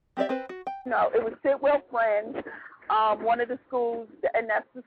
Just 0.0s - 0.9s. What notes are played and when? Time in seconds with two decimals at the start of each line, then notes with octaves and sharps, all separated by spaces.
0.17 C4 G4 B4 D5 E5
0.29 C4 B4 C5
0.49 F#4
0.67 G5